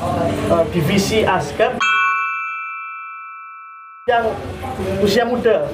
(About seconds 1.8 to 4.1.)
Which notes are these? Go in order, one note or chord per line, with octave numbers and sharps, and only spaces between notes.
C#6 E6 F#6 D7 E7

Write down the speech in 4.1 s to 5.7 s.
yang usia muda